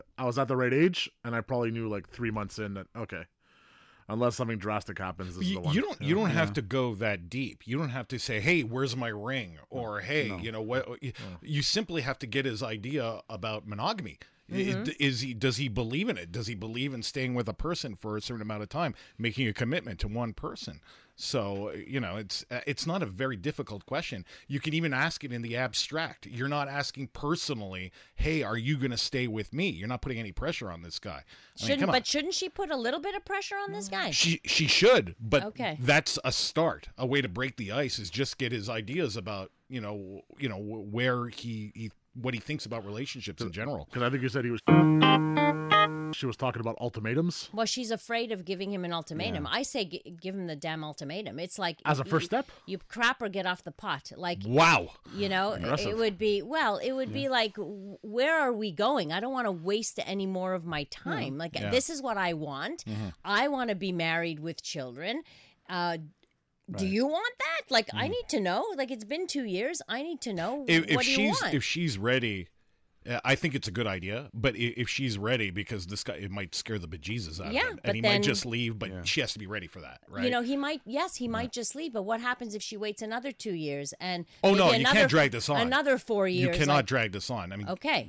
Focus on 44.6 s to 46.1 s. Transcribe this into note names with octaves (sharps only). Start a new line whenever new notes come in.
D#3 F3
G#3 C4 G4 C5
D4
G#4 D#5